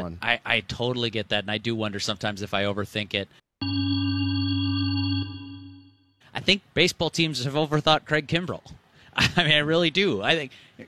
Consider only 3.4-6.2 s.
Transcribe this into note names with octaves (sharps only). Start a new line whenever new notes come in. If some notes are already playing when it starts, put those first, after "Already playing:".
G2 C#4